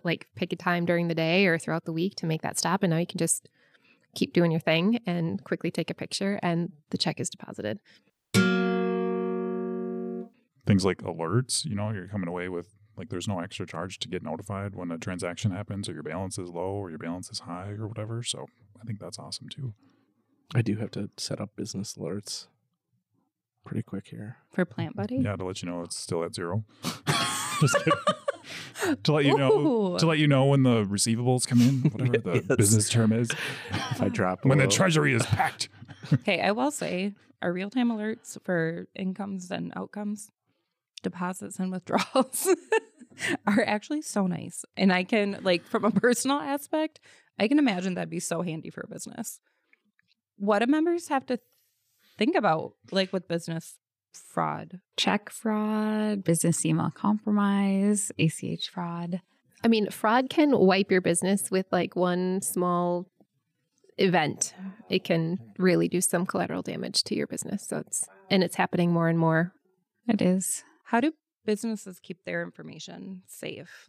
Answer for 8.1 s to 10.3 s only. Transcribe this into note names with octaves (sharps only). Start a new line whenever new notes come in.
F#3 A#3